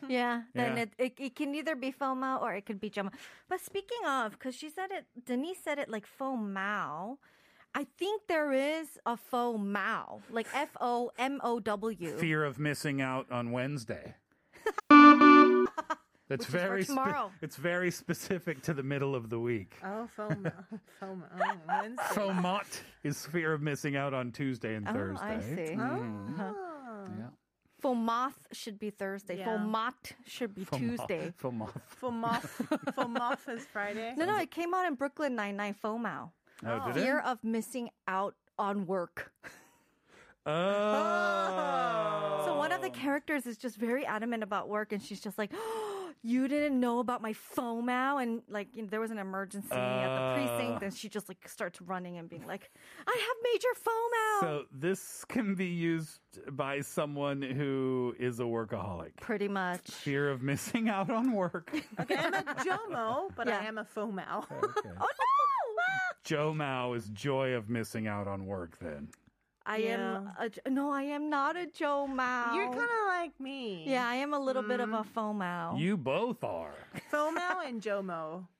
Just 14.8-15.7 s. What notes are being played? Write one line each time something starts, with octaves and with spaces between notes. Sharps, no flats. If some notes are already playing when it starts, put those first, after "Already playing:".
B3 D4
D4 F#4